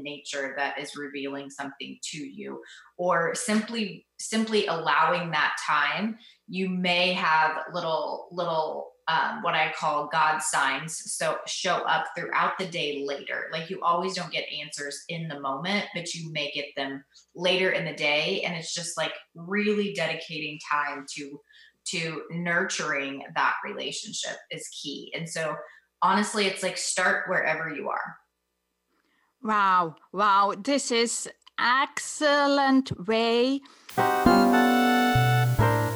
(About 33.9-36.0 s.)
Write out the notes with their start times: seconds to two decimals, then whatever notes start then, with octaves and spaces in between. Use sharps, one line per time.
33.98 C4 D#4 F#4 G4 F#5
34.26 G3 B3 C#4 F4 F6
34.53 A4 F#5 A5
35.15 B2
35.59 A2 D4 E4 A#4 C5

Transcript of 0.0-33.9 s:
nature that is revealing something to you, or simply simply allowing that time you may have little little um, what I call God signs. So show up throughout the day later. Like you always don't get answers in the moment, but you may get them later in the day. And it's just like really dedicating time to to nurturing that relationship is key. And so honestly, it's like start wherever you are. Wow, wow, this is excellent way,